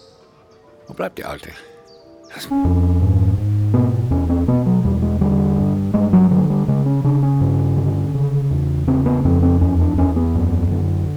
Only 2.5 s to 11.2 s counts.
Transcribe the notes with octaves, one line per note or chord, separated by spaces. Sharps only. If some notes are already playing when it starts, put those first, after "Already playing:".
Already playing: C#4
F2
G#2
G#2
B2 B3
E2 C#4
C4
B2 B3
F#3
E2 G3
G#3
D3 G3
G2
G2 G#3
F#3
D3 F#3
G3
C#3 G#3
C#4
C#3 D4
C#4
G2
D3
C#3
E2
C#3 C4
B3
F2 C4
C4
E2 C#4
D4
E2 C#4
B3
F#2
D3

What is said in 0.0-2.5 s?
Wo bleibt die Alte? Was